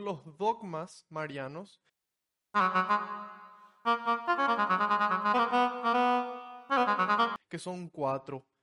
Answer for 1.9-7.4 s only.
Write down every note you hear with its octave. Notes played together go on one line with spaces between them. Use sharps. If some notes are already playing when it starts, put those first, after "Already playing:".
G#3
F#3
F#3
G#3
A#3
A#3
F4
C#4
A#3
G#3
F#3
G#3
G#3
G#3
F#3
G#3
B3
A#3
B3
A#3
B3
C#4
B3
G#3
F#3
G#3
A#3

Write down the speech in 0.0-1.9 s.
los dogmas marianos,